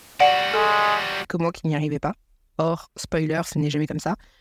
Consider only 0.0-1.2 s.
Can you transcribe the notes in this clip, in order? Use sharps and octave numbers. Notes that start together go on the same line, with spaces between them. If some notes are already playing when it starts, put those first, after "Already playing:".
G3 F#4 D5 F#5
G#3 A4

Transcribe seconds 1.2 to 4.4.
que moi qui n'y arrivais pas. Or, spoiler, ce n'est jamais comme ça.